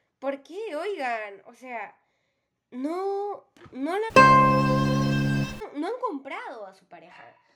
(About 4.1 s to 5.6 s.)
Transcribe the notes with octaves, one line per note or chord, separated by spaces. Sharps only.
C#2 C5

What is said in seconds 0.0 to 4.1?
¿Por qué? Oigan, o sea, no, no,